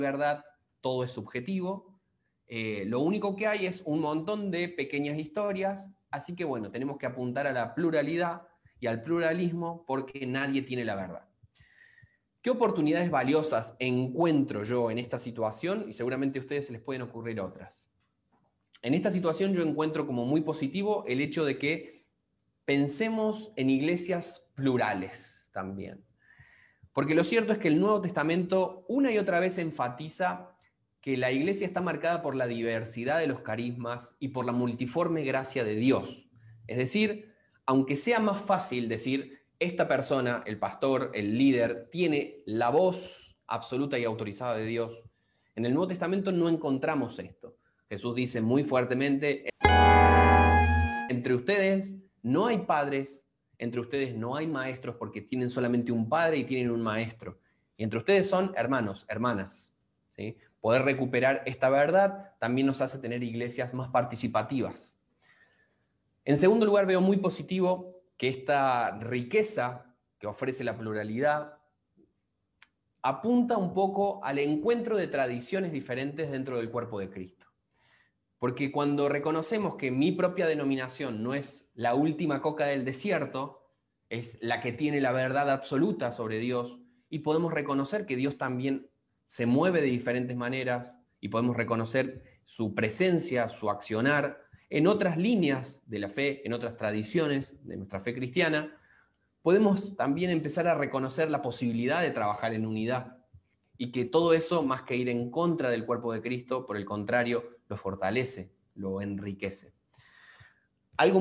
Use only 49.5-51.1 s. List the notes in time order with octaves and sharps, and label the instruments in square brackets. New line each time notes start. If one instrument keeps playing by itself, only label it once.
[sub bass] E2 [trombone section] D#3 G3 B3 [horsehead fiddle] A#3 G#5 [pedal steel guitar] G#4 F#5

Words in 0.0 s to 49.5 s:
verdad, todo es subjetivo, eh, lo único que hay es un montón de pequeñas historias, así que bueno, tenemos que apuntar a la pluralidad y al pluralismo porque nadie tiene la verdad. ¿Qué oportunidades valiosas encuentro yo en esta situación? Y seguramente a ustedes se les pueden ocurrir otras. En esta situación yo encuentro como muy positivo el hecho de que pensemos en iglesias plurales también. Porque lo cierto es que el Nuevo Testamento una y otra vez enfatiza que la iglesia está marcada por la diversidad de los carismas y por la multiforme gracia de Dios. Es decir, aunque sea más fácil decir, esta persona, el pastor, el líder, tiene la voz absoluta y autorizada de Dios, en el Nuevo Testamento no encontramos esto. Jesús dice muy fuertemente,